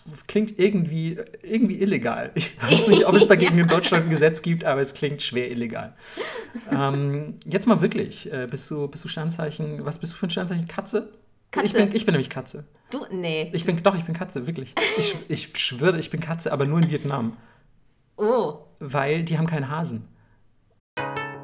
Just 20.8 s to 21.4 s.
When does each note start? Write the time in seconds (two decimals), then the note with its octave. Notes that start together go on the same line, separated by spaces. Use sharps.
20.97 C#3 G#3 D#4 B4
21.17 A4